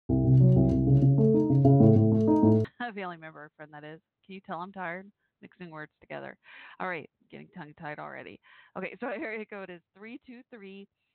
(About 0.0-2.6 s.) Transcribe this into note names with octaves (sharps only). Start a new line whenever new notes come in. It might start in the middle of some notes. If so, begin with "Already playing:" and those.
C2
C3
F#3
C2
C2
C#3
C#3
A3
D#4
C#3
C#3
A2
A2
A3
D#4
A2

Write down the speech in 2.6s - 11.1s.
a family member or friend that is. Can you tell I'm tired? Mixing words together. All right, getting tongue tied already. Okay, so area code is three two three.